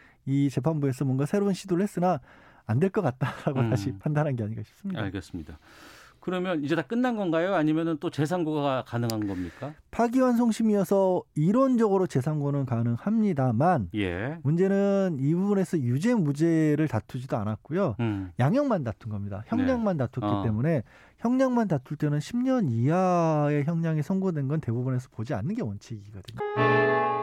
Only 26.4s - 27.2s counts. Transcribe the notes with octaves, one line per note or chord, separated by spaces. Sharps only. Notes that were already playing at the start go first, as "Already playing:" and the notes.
Already playing: G#4
B2 A3 D4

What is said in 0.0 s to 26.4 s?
이 재판부에서 뭔가 새로운 시도를 했으나 안 될 것 같다라고 음. 다시 판단한 게 아닌가 싶습니다. 알겠습니다. 그러면 이제 다 끝난 건가요? 아니면은 또 재상고가 가능한 겁니까? 파기환송심이어서 이론적으로 재상고는 가능합니다만 예. 문제는 이 부분에서 유죄 무죄를 다투지도 않았고요. 음. 양형만 다툰 겁니다. 형량만 네. 다투기 어. 때문에 형량만 다툴 때는 10년 이하의 형량이 선고된 건 대부분에서 보지 않는 게 원칙이거든요.